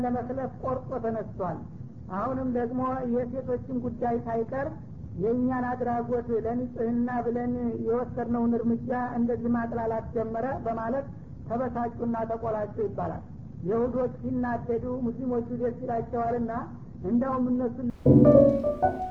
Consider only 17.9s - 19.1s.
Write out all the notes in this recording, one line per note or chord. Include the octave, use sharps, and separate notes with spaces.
C#2 B2 A#3 D4 B4
D5
C#5
D5
F#5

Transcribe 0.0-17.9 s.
ለመስለፍ ቆርጦ ተነስቷል አሁንም ደግሞ የሴቶችን ጉዳይ ሳይቀር የእኛን አድራጎት ለንጽህና ብለን የወሰድነውን እርምጃ እንደዚህ ማጥላላት ጀመረ በማለት ተበሳጩና ተቆላጩ ይባላል። የሁዶች ሲናደዱ ሙስሊሞቹ ደስ ይላቸዋልና እንዳውም እነሱን